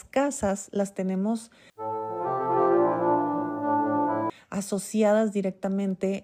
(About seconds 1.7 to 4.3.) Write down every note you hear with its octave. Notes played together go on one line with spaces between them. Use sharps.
A2 A4
A2
F3
F4
C3 G4
C3 A4
F4
F3 G4
A#2 F4
D4
F3 E4
A#2 D4
E3
A2
A2
A2 D4
A2
D4
F3
A2 E4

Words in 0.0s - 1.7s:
casas las tenemos